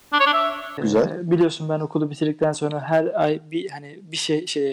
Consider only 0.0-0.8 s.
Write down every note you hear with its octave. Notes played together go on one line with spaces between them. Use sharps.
D4
C#5
D4
E5